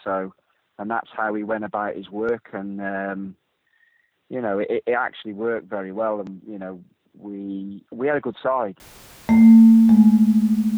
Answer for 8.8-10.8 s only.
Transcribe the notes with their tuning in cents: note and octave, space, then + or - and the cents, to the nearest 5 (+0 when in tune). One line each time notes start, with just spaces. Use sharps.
A3 +40
G#3 +35